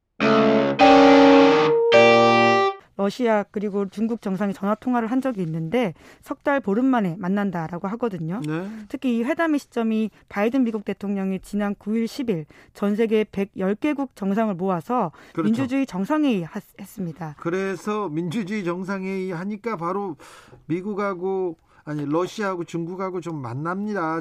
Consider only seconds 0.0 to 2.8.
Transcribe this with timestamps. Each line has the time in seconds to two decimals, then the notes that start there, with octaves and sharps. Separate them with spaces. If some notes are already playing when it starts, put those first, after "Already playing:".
0.22 C#2 A3
0.80 D#3 C#4 D4 A#4 D5 G5
1.94 A#2 G4 D5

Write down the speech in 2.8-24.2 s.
러시아 그리고 중국 정상이 전화 통화를 한 적이 있는데 석 달 보름 만에 만난다라고 하거든요. 네. 특히 이 회담의 시점이 바이든 미국 대통령이 지난 9일 10일 전 세계 110개국 정상을 모아서 그렇죠. 민주주의 정상회의 하- 했습니다. 그래서 민주주의 정상회의 하니까 바로 미국하고 아니 러시아하고 중국하고 좀 만납니다.